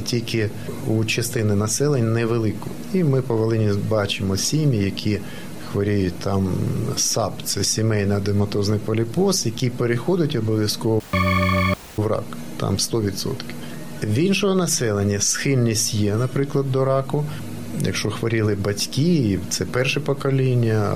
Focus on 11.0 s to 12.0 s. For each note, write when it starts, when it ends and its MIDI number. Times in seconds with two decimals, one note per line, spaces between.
11.13 11.73 42
11.13 11.73 74
11.13 11.73 85